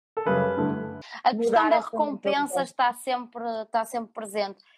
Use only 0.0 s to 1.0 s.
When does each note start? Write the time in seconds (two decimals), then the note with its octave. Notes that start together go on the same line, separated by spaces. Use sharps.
0.17 A4
0.26 F#2 C#3 G3 B4
0.57 G2 D3 A3 E4